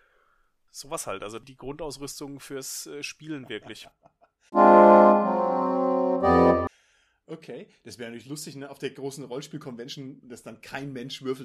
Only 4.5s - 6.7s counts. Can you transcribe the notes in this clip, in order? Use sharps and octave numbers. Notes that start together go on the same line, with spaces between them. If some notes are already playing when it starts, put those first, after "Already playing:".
G#3 C4 D4 F4
F#3 C4
F2 B3 G4 D5 D#5